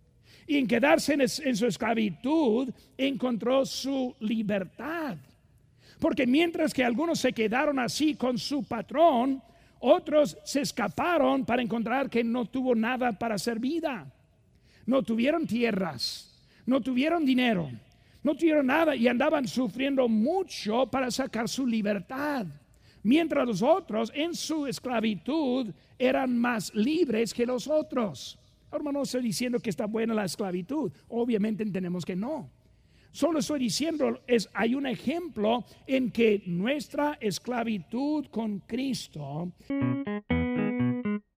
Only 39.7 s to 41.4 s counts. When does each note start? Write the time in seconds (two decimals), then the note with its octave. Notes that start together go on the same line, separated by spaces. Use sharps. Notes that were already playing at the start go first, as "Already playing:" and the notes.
Already playing: C#4
39.81 B2
40.07 G#3
40.31 E2 B3
40.56 D#3 G#3
40.80 B2
41.05 G#3